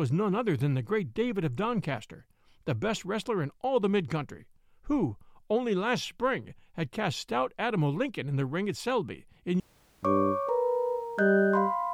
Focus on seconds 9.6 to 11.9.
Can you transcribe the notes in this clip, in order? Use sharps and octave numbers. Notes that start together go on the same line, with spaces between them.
G2 C#5 C#6 D6
A#4 B4 A#5
G3 D#5 F#6 G6
F5 B5 C6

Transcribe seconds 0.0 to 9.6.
was none other than the great David of Doncaster, the best wrestler in all the mid country, who, only last spring, had cast stout Adam o' Lincoln in the ring at Selby, in